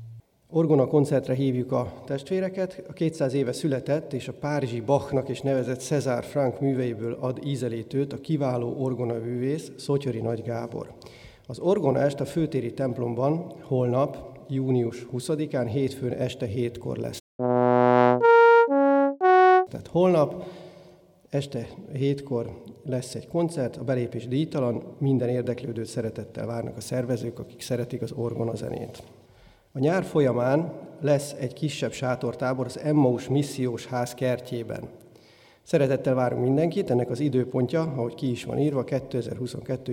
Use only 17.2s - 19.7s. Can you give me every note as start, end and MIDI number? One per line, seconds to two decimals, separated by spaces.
17.41 18.15 47
18.22 18.62 70
18.69 19.09 61
19.22 19.59 66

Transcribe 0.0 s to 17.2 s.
Orgona koncertre hívjuk a testvéreket. A 200 éve született és a Párizsi Bachnak és nevezett Cezár Frank műveiből ad ízelítőt a kiváló orgonavűvész Szotyori Nagy Gábor. Az orgonást a főtéri templomban holnap, június 20-án, hétfőn este hétkor lesz.